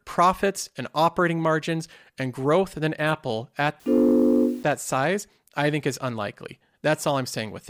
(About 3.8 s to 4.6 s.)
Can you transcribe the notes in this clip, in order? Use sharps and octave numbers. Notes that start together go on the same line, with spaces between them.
B3 D4 F4 A4 C5